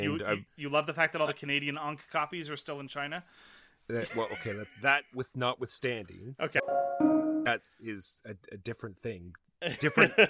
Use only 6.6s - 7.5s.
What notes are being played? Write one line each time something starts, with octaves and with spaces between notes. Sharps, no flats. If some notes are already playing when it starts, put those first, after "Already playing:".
Already playing: C#5
F5
D#4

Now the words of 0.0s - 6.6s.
You, And you, you love the fact that all the Canadian Ankh copies are still in China? That, well, okay, that, that with notwithstanding, Okay.